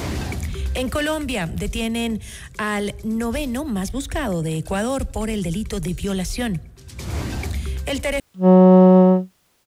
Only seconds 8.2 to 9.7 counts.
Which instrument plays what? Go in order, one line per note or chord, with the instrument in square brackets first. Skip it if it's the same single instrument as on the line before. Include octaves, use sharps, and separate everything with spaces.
[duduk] F#3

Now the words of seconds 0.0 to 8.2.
En Colombia detienen al noveno más buscado de Ecuador por el delito de violación. El,